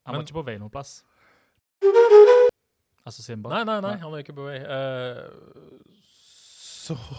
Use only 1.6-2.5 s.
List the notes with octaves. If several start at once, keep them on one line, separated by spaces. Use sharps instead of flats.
G4
A#4
G#4
B4